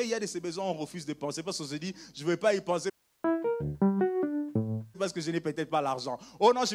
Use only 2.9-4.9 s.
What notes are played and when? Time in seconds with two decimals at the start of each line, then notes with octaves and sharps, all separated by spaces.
3.24 E4
3.44 A#4
3.60 D2
3.82 G3
4.01 F#4
4.23 D4
4.55 A2